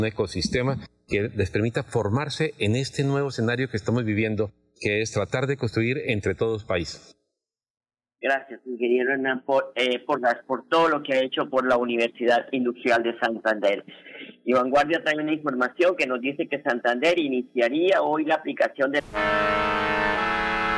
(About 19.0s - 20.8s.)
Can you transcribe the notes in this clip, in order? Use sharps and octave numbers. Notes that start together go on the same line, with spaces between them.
G#2 D#3 A3 D#4 A4
F#3 A3 E4 G#4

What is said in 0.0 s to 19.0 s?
ecosistema que les permita formarse en este nuevo escenario que estamos viviendo, que es tratar de construir entre todos países. Gracias, ingeniero Hernán, por, eh, por, por todo lo que ha hecho por la Universidad Industrial de Santander. Y Vanguardia trae una información que nos dice que Santander iniciaría hoy la aplicación de